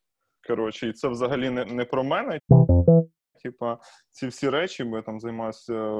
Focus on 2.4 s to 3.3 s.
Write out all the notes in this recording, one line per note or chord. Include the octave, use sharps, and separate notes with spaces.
C3 E3
F2
E3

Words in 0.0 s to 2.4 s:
Коротше, і це взагалі не, не про мене.